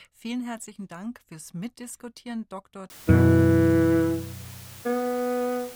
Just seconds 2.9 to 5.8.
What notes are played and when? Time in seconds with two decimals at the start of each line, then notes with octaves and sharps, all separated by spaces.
3.09 F#2 B2 E3
4.86 B3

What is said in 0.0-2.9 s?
Vielen herzlichen Dank fürs Mitdiskutieren, Dr.